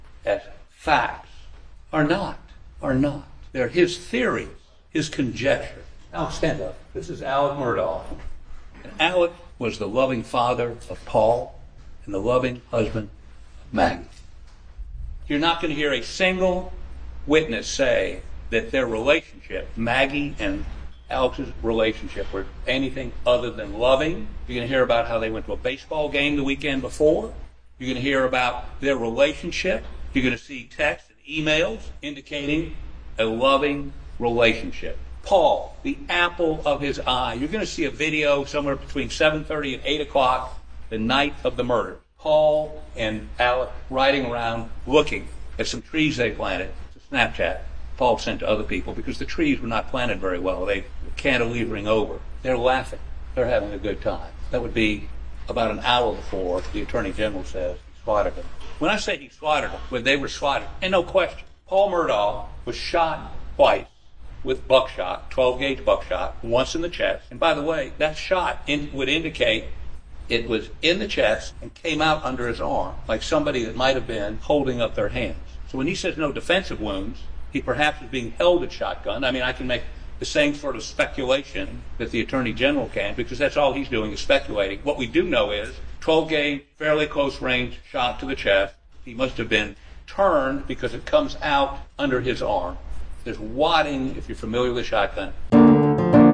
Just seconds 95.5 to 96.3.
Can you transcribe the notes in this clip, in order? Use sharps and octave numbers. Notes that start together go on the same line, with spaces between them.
D3 A#3 D4
D2
D2
F3
D3 A#3 D4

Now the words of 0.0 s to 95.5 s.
as facts are not, are not. They're his theories, his conjecture. Now stand up. This is Alec Murdaugh. And Alec was the loving father of Paul and the loving husband of Maggie. You're not going to hear a single witness say that their relationship, Maggie and Alex's relationship, were anything other than loving. You're going to hear about how they went to a baseball game the weekend before. You're going to hear about their relationship. You're going to see texts and emails indicating a loving relationship. Paul, the apple of his eye. You're going to see a video somewhere between 7:30 and 8 o'clock the night of the murder. Paul and Alec riding around looking at some trees they planted. It's a Snapchat. Paul sent to other people because the trees were not planted very well. They were cantilevering over. They're laughing. They're having a good time. That would be about an hour before the Attorney General says he swatted them. When I say he swatted them, when they were swatted, and no question, Paul Murdaugh was shot twice with buckshot, 12 gauge buckshot, once in the chest. And by the way, that shot in, would indicate it was in the chest and came out under his arm, like somebody that might have been holding up their hands. So when he says no defensive wounds, he perhaps was being held at shotgun. I mean, I can make the same sort of speculation that the Attorney General can, because that's all he's doing is speculating. What we do know is 12 gauge, fairly close range shot to the chest. He must have been turned because it comes out under his arm. There's wadding, if you're familiar with a shotgun,